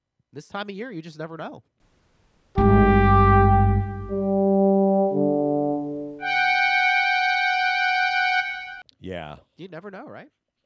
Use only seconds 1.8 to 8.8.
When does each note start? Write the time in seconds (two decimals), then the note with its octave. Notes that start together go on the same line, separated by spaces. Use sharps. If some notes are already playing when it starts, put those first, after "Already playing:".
2.58 G#1 G2 G4
4.11 G3
5.14 D3
6.21 F#5 G5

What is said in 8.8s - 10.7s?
yeah. You never know, right?